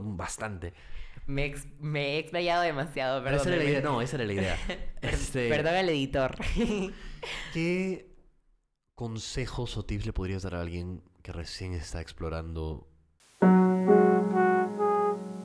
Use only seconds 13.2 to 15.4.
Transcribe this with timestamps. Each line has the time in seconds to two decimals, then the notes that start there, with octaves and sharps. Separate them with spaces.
13.42 F#3 F#4
13.87 G#3 F#4
14.34 F#4
14.79 G#4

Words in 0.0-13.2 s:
bastante. Me, ex- me he explayado demasiado, Pero perdón. esa era la idea, no, esa era la idea. Este, Perdón al editor. ¿Qué consejos o tips le podrías dar a alguien que recién está explorando